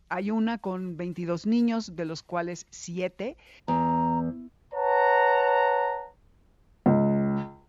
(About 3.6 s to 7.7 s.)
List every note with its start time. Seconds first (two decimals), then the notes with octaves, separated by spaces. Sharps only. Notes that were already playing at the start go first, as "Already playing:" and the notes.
3.68 E2 A#5
4.74 B4 C#5 F#5 A5 A#5
6.86 C#2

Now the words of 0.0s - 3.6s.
Hay una con 22 niños, de los cuales 7